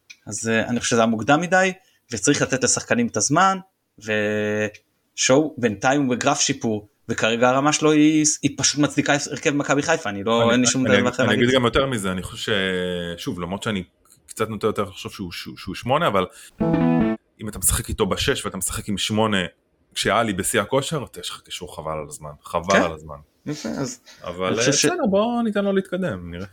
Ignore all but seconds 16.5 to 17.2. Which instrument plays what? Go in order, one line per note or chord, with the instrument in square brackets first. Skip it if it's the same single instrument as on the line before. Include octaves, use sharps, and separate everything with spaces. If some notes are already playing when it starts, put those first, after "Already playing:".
[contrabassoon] E3 [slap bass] A3
[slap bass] D4
B3
[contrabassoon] A2 [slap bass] A3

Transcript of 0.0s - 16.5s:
אז אני חושב שזה היה מוקדם מדי. וצריך לתת לשחקנים את הזמן ושואו בינתיים הוא בגרף שיפור וכרגע הרמה שלו היא, היא פשוט מצדיקה הרכב מכבי חיפה אני לא אני, אין לי שום דבר אחר להגיד. אני אגיד גם יותר מזה אני חושב ששוב למרות שאני קצת נוטה יותר לחשוב שהוא, שהוא, שהוא שמונה אבל